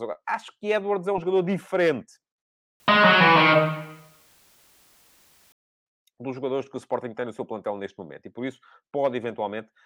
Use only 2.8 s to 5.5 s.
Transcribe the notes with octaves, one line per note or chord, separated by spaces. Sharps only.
G#3
F#3
E3
D#3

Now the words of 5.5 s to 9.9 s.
dos jogadores que o Sporting tem no seu plantel neste momento. E por isso pode eventualmente